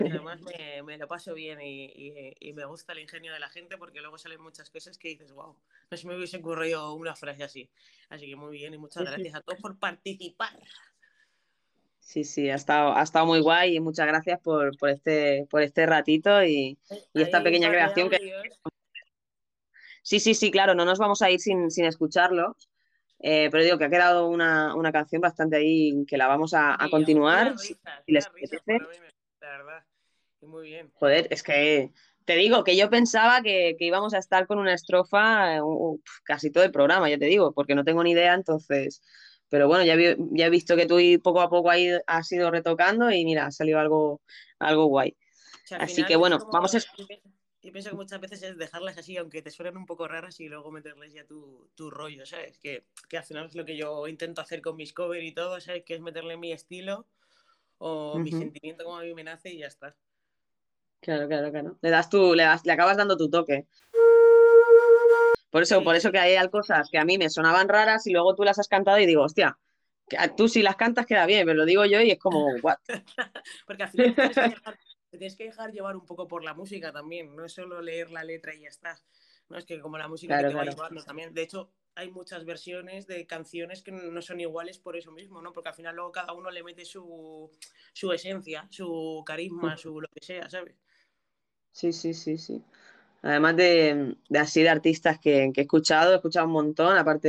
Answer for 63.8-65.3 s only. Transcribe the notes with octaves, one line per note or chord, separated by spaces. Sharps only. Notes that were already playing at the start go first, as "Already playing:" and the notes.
A#4
A#4